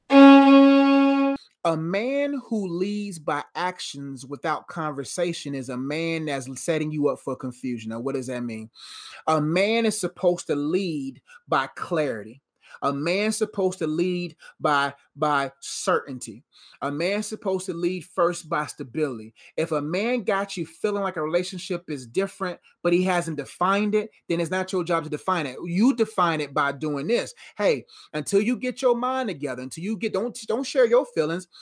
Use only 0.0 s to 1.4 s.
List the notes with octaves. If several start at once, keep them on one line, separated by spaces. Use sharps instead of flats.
C#4
C#4